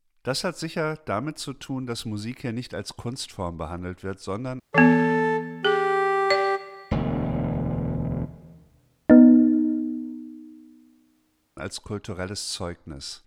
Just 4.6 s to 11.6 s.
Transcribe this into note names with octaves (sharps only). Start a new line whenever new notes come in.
E3 B3 A4
G4 G#4
D5
E1 D2
B3 D#4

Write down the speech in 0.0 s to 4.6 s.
Das hat sicher damit zu tun, dass Musik hier nicht als Kunstform behandelt wird, sondern